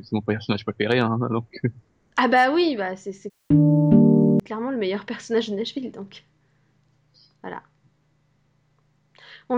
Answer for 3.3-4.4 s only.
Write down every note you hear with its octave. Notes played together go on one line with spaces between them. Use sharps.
D#3 D4
G3 A#3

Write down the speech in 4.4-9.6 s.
clairement le meilleur personnage de Nashville, donc. Voilà. On